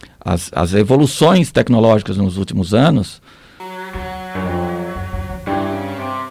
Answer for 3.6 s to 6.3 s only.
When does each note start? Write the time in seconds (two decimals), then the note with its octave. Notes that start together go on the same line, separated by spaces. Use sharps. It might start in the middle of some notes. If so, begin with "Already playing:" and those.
Already playing: F#3
3.94 E2 F#3
4.35 F#2
4.45 F2
4.95 F#2
5.13 F2
5.29 F2
5.47 G2 E3
5.72 C#3
5.98 C3